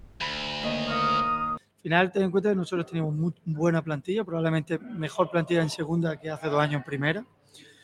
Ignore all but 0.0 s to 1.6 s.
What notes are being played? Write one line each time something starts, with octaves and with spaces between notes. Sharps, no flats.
D2 B5
D#2 D#5
A#4 F5 A#5 C#6 D#6